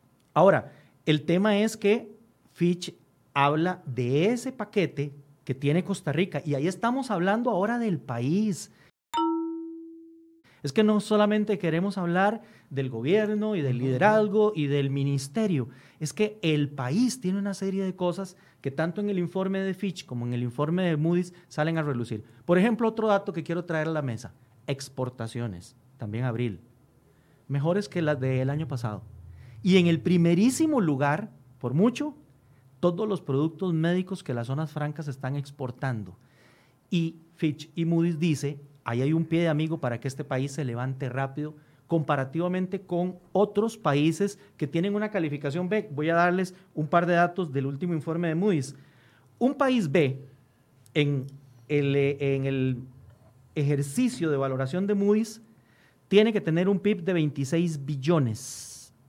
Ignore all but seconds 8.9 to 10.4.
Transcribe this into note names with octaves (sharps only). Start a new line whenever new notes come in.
E4 A#5